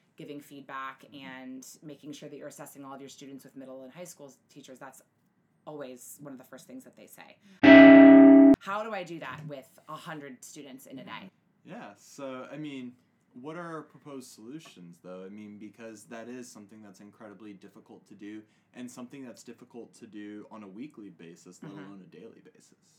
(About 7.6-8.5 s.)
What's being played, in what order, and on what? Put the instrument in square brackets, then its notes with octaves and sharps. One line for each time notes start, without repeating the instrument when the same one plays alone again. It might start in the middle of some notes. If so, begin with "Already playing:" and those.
[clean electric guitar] C#4 D#4 G4 E5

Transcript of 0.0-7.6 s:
giving feedback mm-hmm. and making sure that you're assessing all of your students with middle and high school teachers that's always one of the first things that they say mm-hmm.